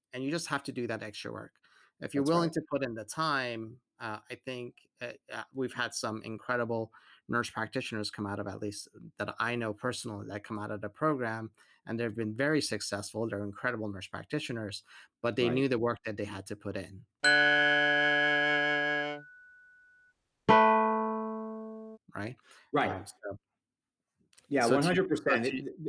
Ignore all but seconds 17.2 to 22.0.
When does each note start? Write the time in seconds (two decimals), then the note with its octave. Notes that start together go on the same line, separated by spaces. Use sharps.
17.24 D3 F#6 G#6
20.49 A3 B4